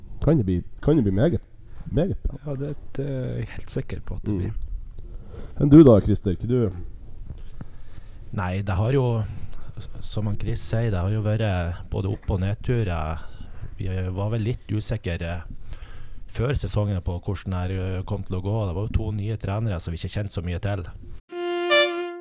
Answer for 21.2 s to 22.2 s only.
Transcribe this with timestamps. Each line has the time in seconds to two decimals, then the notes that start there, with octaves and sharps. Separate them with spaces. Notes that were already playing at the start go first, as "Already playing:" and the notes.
21.33 F4
21.71 D5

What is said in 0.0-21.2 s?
kan det bli, kan det bli meget, meget bra. Ja, det, det er jeg helt sikker på at det Mm. Enn du da, Christer? Ikke du Nei, det har jo, som han Chris sier, det har jo vært både opp- og nedturer. Vi var vel litt usikre før sesongen på hvordan det kom til å gå. Det var jo to nye trenere som vi ikke kjente så mye til.